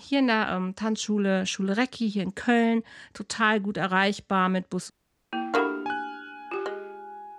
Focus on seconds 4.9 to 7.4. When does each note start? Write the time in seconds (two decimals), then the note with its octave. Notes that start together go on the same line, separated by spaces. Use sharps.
5.33 A#3 E4
5.54 A3 A#3 D4 F#4 G4 B5 F6
5.86 G#5 F#6
6.51 F4 G4
6.66 G#3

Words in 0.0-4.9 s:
Hier in der ähm, Tanzschule, Schule Recki, hier in Köln, total gut erreichbar mit Bus